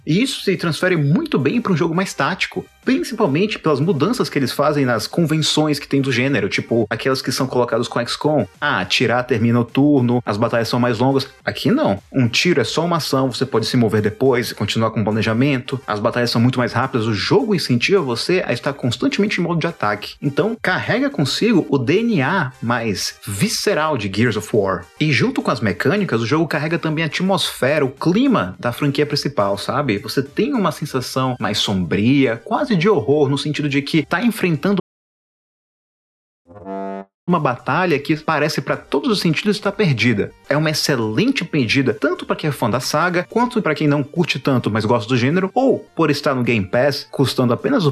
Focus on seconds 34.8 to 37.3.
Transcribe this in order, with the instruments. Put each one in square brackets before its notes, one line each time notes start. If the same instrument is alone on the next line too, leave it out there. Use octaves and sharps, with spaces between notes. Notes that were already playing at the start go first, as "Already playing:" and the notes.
[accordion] F2
G#2
F2
G2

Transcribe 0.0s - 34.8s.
E isso se transfere muito bem para um jogo mais tático, principalmente pelas mudanças que eles fazem nas convenções que tem do gênero, tipo aquelas que são colocadas com XCOM. Ah, atirar termina o turno, as batalhas são mais longas. Aqui não. Um tiro é só uma ação, você pode se mover depois, continuar com o planejamento. As batalhas são muito mais rápidas, o jogo incentiva você a estar constantemente em modo de ataque. Então, carrega consigo o DNA mais visceral de Gears of War. E junto com as mecânicas, o jogo carrega também a atmosfera, o clima da franquia principal, sabe? Você tem uma sensação mais sombria, quase de horror, no sentido de que tá enfrentando